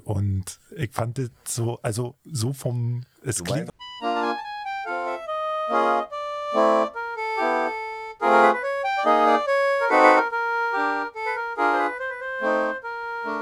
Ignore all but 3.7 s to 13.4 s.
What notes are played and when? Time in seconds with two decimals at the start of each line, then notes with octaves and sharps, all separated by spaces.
3.80 B5
4.01 A#3 D4 F4 A#5
4.16 A5
4.22 G#5
4.37 A5
4.44 G#5
4.65 G5
4.86 C4 F4 A4 F5
5.06 E5
5.27 D#5
5.70 A#3 C#4 F4 G#4
6.11 D5
6.54 A3 C4 E4
6.95 A#4
7.16 A4
7.37 B3 E4 G4
8.21 A3 C4 F4 G#4 A#4
8.32 A#4
8.42 B4
8.53 B4
8.63 C#5
8.84 G5
8.98 D5
9.05 A#3 D#4 G#4 D#5
9.26 D5
9.47 C#5
9.81 A#4
9.89 C4 D#4 F#4 A4 B4
10.03 B4
10.17 A#4
10.32 A#4
10.73 D4 G4
11.15 A4
11.26 B4
11.36 A#4
11.57 D4 F4 G#4 A#4
11.73 C5
11.78 B4
11.99 C5
12.10 B4
12.20 C5
12.41 A3 C4 D#4
12.83 A#4
13.25 A3 D4